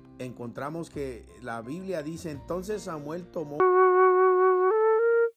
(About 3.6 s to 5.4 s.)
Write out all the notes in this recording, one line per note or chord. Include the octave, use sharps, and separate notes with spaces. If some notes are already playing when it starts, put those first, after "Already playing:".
Already playing: F#4
A4
A#4